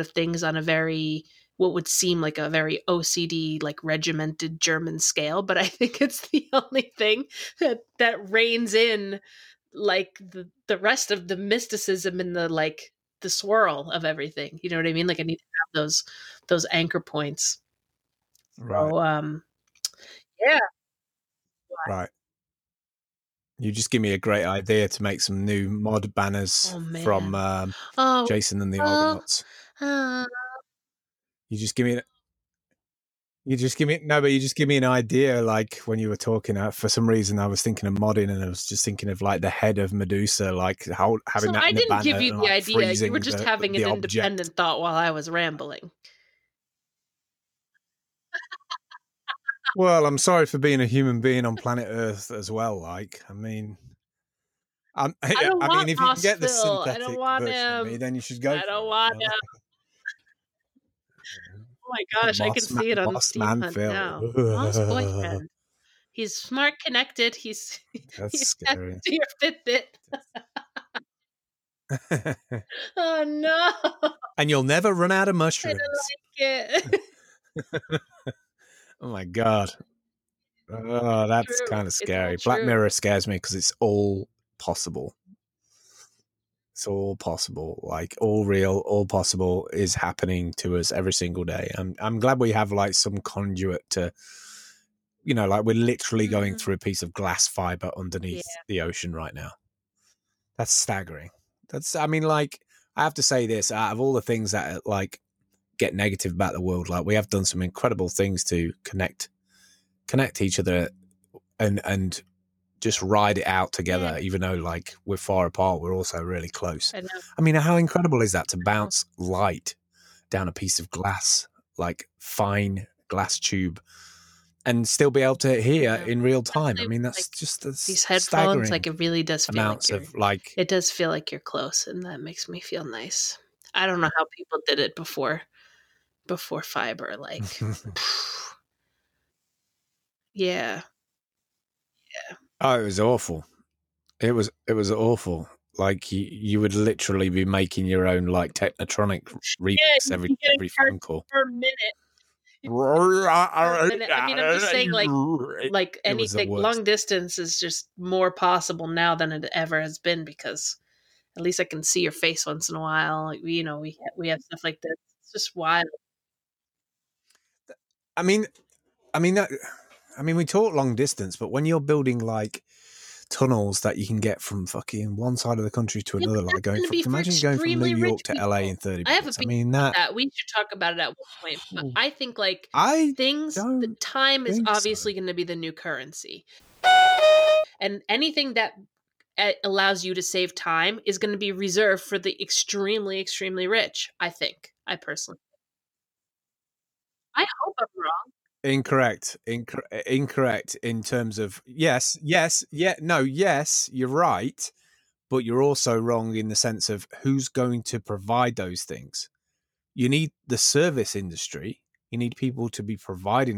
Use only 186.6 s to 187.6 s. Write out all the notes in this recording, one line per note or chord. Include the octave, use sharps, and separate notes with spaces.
F#5
D#5